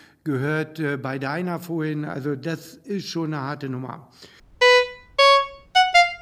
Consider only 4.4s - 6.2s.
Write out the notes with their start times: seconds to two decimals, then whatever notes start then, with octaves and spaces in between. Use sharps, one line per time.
4.61 B4
5.19 C#5
5.75 F#5
5.94 F5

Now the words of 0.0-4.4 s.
gehört äh, bei deiner vorhin. Also das ist schon eine harte Nummer.